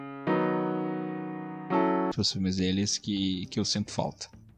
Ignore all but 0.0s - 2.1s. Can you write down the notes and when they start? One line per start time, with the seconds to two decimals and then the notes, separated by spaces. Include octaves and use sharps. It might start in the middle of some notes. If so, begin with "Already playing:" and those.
Already playing: C#3
0.27 D#3 F#3 B3 D#4
1.70 F#3 C#4 E4 A4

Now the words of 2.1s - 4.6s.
para os filmes deles que, que eu sinto falta.